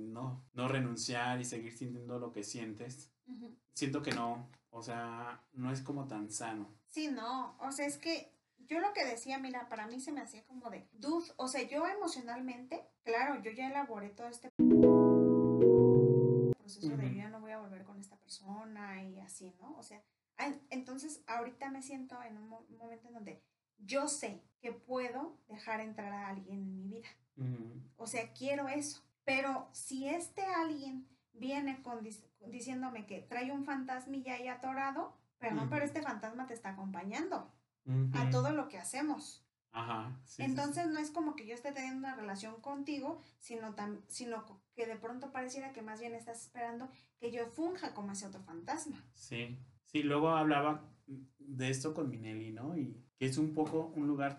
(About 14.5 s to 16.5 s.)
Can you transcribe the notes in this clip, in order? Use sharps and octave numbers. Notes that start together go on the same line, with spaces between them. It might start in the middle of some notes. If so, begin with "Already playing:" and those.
F#3 B3 D#4
E4 G#4
B2
G#4 B4
B2
F#3
A#3
B2
A#3 F#4 A#4
B2
C#3